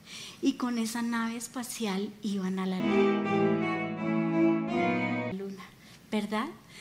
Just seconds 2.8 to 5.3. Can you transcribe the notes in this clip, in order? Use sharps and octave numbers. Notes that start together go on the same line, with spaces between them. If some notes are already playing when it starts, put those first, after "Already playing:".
Already playing: D#3 G#3 B3 E4
G4
A2 E3 G#3 G4
F#4
E3 A3 C#4 E4
E4
A#2 F#3 B3 D#4 F4